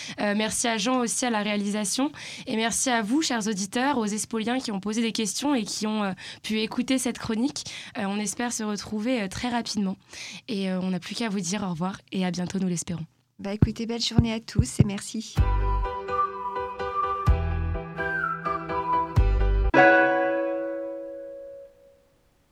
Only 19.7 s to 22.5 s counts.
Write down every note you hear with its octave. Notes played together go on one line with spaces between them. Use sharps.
E4 B4 C#5 F#5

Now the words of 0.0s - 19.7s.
merci à Jean aussi à la réalisation. Et merci à vous, chers auditeurs, aux Espoliens qui ont posé des questions et qui ont pu écouter cette chronique. on espère se retrouver très rapidement. Et on n'a plus qu'à vous dire au revoir et à bientôt, nous l'espérons. Bah écoutez, belle journée à tous et merci.